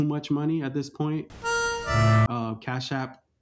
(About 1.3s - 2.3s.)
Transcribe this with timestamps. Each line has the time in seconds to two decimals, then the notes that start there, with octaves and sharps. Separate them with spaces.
1.44 A#4
1.86 C#2 A2 D5 E5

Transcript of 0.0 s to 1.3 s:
much money at this point.